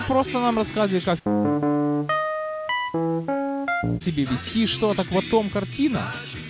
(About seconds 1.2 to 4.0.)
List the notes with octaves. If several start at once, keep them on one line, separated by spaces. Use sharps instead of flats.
G#2
D3
D3
D#5
B5
E3
C#4
F5
A#1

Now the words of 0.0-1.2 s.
просто нам рассказывали, как